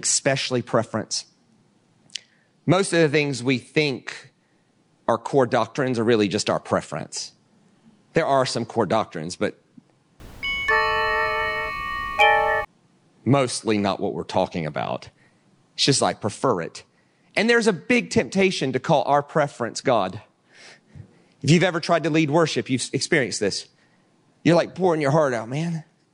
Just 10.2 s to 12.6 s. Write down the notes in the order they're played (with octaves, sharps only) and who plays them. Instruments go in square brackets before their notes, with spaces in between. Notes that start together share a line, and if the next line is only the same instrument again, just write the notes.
[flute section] C#6 [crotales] C#7 F#7
[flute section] A4 D#5 [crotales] C#6 D6 A#6 [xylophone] A6
[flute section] A4 D5 D#5 [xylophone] G#5 D7 G7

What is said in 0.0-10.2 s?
especially preference? Most of the things we think are core doctrines are really just our preference. There are some core doctrines, but